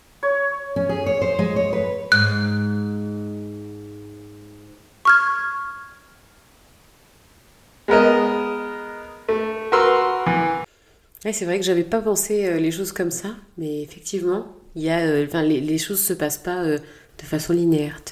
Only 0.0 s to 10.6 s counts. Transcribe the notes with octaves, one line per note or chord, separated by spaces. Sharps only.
C#5
C#4
G#4
C#5
C5
G#3
C#5
B4
G#2 F#6
C#6 F6 G#6
G#3 B3 A#4 D#5
A3
F#4 A#4 B4 C6 E6
E3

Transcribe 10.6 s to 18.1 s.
c'est vrai que j'avais pas pensé euh, les choses comme ça, mais effectivement, il y a, les, les choses se passent pas de façon linéaire.